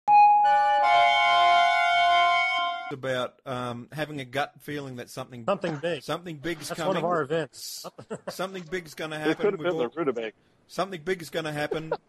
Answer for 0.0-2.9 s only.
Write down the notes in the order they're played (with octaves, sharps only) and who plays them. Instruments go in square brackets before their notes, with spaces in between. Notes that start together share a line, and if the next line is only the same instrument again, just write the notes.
[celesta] G#5
[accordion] D5 F#6
F5 F#5 C6